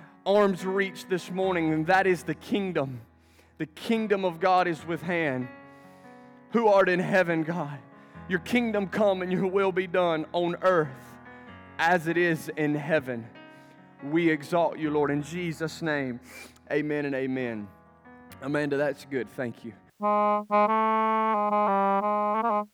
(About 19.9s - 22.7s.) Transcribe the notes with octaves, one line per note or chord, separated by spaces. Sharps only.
G#3
G#3
A3
G#3
G#3
G3
G#3
A3
A#3
G#3